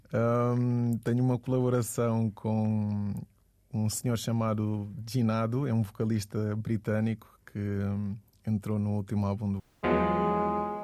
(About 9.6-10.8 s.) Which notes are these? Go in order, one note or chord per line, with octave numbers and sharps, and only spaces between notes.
E2 F3 F#3 G#3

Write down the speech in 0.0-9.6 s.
Um, tenho uma colaboração com um senhor chamado Ginado, é um vocalista britânico que um, entrou no último álbum do